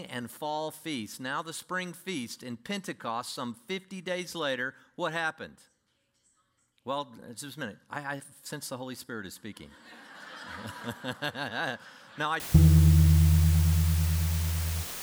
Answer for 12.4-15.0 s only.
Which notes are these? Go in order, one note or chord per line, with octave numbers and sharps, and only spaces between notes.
E2 D#3 E3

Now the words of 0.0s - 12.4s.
and fall feast. Now, the spring feast in Pentecost, some 50 days later, what happened? Well, just a minute. I, I sense the Holy Spirit is speaking. No, I